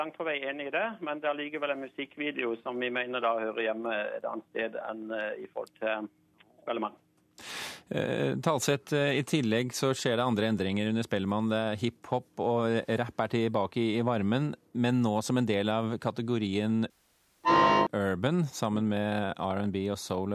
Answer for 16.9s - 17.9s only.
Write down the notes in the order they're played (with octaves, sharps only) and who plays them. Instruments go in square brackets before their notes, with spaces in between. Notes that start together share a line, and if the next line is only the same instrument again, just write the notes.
[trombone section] G#1 C#2 E4 [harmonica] F3 A#5 C6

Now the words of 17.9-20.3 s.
urban, sammen med R&B og soul